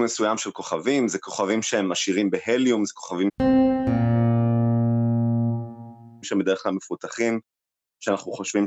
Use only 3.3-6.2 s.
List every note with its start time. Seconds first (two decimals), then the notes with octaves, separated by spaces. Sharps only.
3.40 C4
3.87 A#2